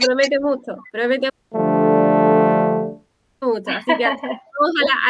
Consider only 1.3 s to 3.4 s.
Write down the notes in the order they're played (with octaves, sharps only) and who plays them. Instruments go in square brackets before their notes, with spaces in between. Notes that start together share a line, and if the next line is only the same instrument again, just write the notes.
[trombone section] D3 F3 G3 A3 D4